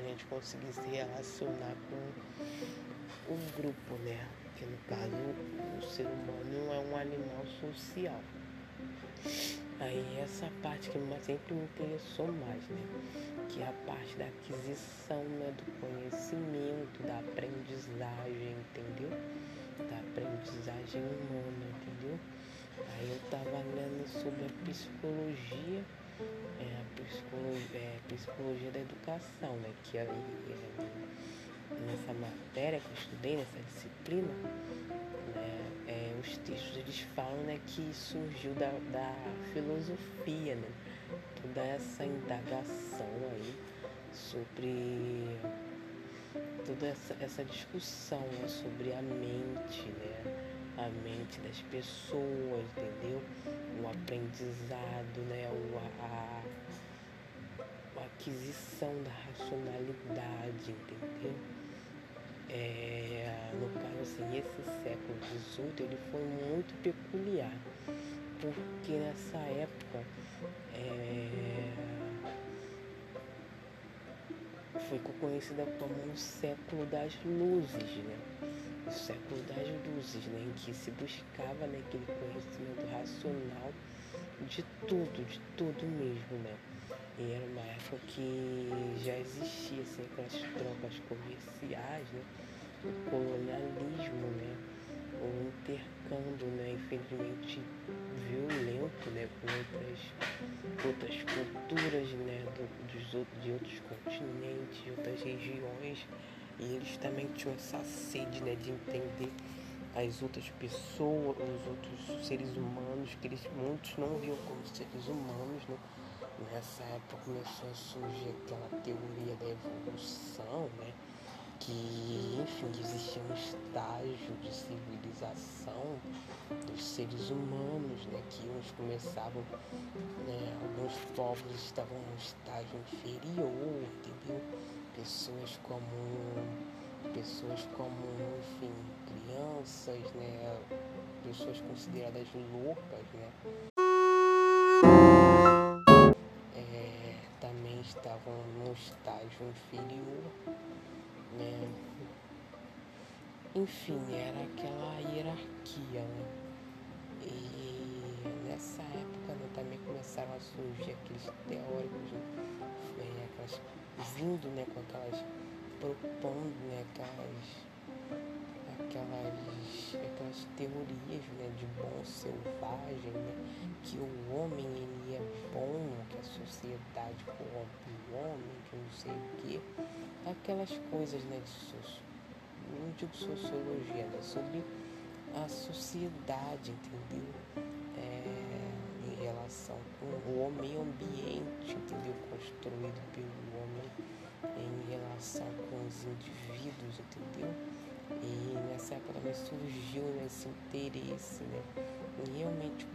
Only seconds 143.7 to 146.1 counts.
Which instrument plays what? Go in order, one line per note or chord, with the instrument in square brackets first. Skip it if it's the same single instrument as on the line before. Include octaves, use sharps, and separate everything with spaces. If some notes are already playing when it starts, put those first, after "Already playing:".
[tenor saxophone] F#4
[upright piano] C2 F#2 E3 [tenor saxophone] F3
[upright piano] E6
[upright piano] E1 D2 [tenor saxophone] C#5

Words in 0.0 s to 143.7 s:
gente conseguir se relacionar com o grupo, né? Que no caso o ser humano é um animal social. Aí essa parte que sempre me interessou mais, né? Que é a parte da aquisição né? do conhecimento, da aprendizagem, entendeu? Da aprendizagem humana, entendeu? Aí eu tava lendo sobre a psicologia é a psicologia, é a psicologia da educação, né? Que é, nessa matéria que eu estudei, nessa disciplina, né? É, os textos eles falam né, que surgiu da, da filosofia, né? Toda essa indagação aí sobre toda essa, essa discussão né, sobre a mente, né? A mente das pessoas, entendeu? O aprendizado, né? O, a, a aquisição da racionalidade, entendeu? É, no caso assim, esse século XVIII ele foi muito peculiar, porque nessa época é, foi conhecida como o século das luzes, né? O século das luzes, né? Em que se buscava né, aquele conhecimento racional de tudo, de tudo mesmo, né? E era uma época que já existia assim, aquelas trocas comerciais, né? o colonialismo, né? o intercâmbio, né? infelizmente violento né? com outras, outras culturas né? Do, dos, de outros continentes, de outras regiões. E eles também tinham essa sede né? de entender as outras pessoas, os outros seres humanos, que eles muitos não viam como seres humanos, né? Nessa época começou a surgir aquela teoria da evolução, né? Que, enfim, existia um estágio de civilização dos seres humanos, né? Que uns começavam, né? Alguns povos estavam num estágio inferior, entendeu? Pessoas como pessoas como, enfim, crianças, né, pessoas consideradas loucas, né,